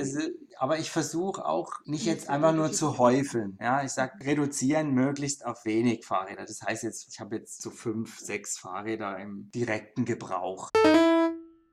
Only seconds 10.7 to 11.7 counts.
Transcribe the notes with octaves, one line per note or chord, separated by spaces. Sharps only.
A4
D#4
E4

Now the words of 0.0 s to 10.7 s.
Also, aber ich versuche auch nicht jetzt einfach nur zu häufeln. Ja, ich sag reduzieren möglichst auf wenig Fahrräder. Das heißt jetzt, ich habe jetzt so fünf, sechs Fahrräder im direkten Gebrauch.